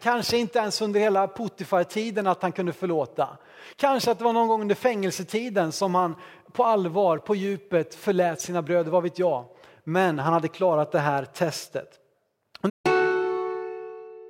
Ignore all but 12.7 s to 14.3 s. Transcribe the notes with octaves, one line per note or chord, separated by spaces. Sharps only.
F#4 A4